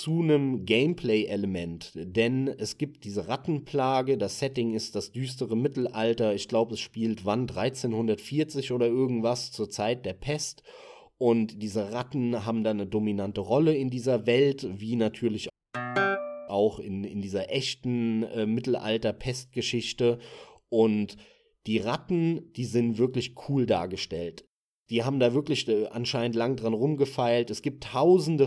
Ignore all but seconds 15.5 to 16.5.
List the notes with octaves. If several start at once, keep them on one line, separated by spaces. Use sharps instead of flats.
B2
G3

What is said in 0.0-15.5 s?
zu einem Gameplay-Element, denn es gibt diese Rattenplage, das Setting ist das düstere Mittelalter, ich glaube, es spielt wann 1340 oder irgendwas zur Zeit der Pest und diese Ratten haben dann eine dominante Rolle in dieser Welt, wie natürlich